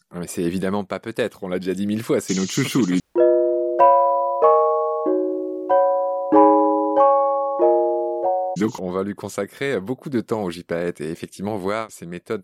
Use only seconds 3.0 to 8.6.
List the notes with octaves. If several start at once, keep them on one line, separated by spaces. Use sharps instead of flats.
F4 B4 D#5
C#5 F5 B5
A#4 D#5 G#5 C#6
D#4 F#4 C#5
C#5 F#5 B5
D#4 G#4 C#5 G#5 B5
C#5 G#5 C#6
F4 A#4 D#5 G#5
C#5 F#5 A#5